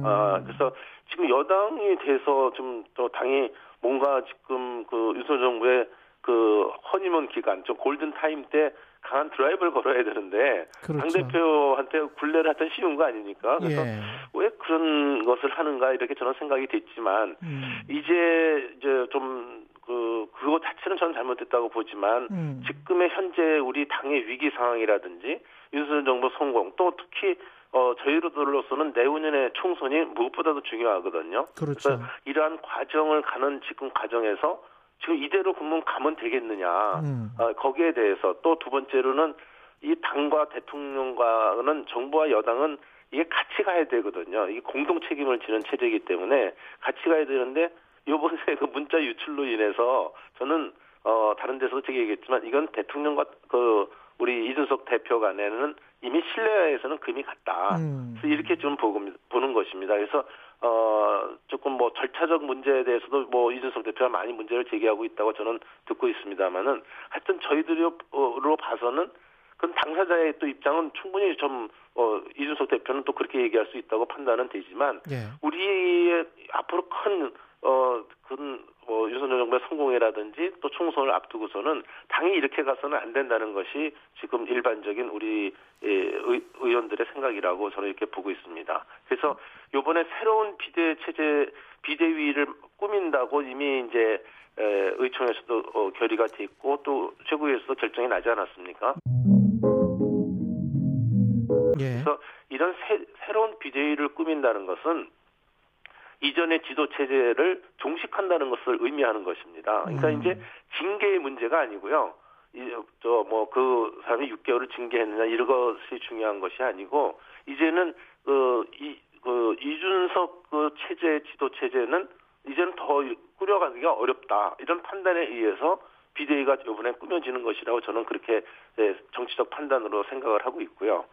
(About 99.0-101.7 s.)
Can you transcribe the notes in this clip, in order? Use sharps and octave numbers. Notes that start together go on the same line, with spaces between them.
B2
G3 A#3
A3
C4 E4 G#4 C5
F#3
A3 C4 D#4 G#4
F#3
A#3 D#4
C#3
F3 A3 C4 D#4
A#2
G3 B3
A#3
D#4 G#4 B4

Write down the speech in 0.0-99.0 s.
아, 그래서 지금 여당이 돼서 좀 또 당이 뭔가 지금 그 윤석열 정부의 그 허니문 기간, 좀 골든 타임 때 강한 드라이브를 걸어야 되는데 그렇죠. 당 대표한테 굴레를 하던 쉬운 거 아닙니까? 그래서 예. 왜 그런 것을 하는가 이렇게 저는 생각이 됐지만 음. 이제 이제 좀 그 그거 자체는 저는 잘못됐다고 보지만 음. 지금의 현재 우리 당의 위기 상황이라든지 윤석열 정부 성공 또 특히 어 저희로들로서는 내후년의 총선이 무엇보다도 중요하거든요. 그렇죠. 그래서 이러한 과정을 가는 지금 과정에서 지금 이대로 국문 가면 되겠느냐. 음. 어, 거기에 대해서 또 두 번째로는 이 당과 대통령과는 정부와 여당은 이게 같이 가야 되거든요. 이게 공동 책임을 지는 체제이기 때문에 같이 가야 되는데 요번에 그 문자 유출로 인해서 저는 어 다른 데서도 제가 얘기했지만 이건 대통령과 그 우리 이준석 대표 간에는 이미 신뢰에서는 금이 갔다. 음. 그래서 이렇게 좀 보고, 보는 것입니다. 그래서 어 조금 뭐 절차적 문제에 대해서도 뭐 이준석 대표가 많이 문제를 제기하고 있다고 저는 듣고 있습니다만은 하여튼 저희들로 봐서는 그건 당사자의 또 입장은 충분히 좀 어, 이준석 대표는 또 그렇게 얘기할 수 있다고 판단은 되지만 예. 우리의 앞으로 큰 어, 그, 뭐, 윤석열 정부의 성공이라든지 또 총선을 앞두고서는 당이 이렇게 가서는 안 된다는 것이 지금 일반적인 우리 예, 의, 의원들의 생각이라고 저는 이렇게 보고 있습니다. 그래서 요번에 새로운 비대 체제, 비대위를 꾸민다고 이미 이제 에, 의총에서도 어, 결의가 돼 있고 또 최고위에서도 결정이 나지 않았습니까?